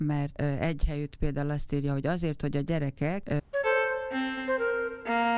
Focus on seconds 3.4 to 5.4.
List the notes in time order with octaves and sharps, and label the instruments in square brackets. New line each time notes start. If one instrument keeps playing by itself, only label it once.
[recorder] C#5
[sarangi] A4 [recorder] C5
[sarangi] C4
[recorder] C5
A#4
[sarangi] A#3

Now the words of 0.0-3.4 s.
mert egy helyütt például azt írja, hogy azért, hogy a gyerekek,